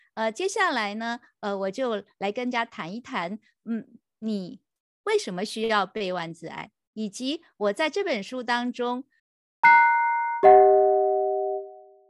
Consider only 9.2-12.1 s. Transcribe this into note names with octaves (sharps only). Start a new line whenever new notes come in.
A#5 F#6 C7
G4 D#5 F#5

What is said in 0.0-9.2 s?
呃，接下来呢，呃，我就来跟大家谈一谈，嗯，你为什么需要背万字爱，以及我在这本书当中，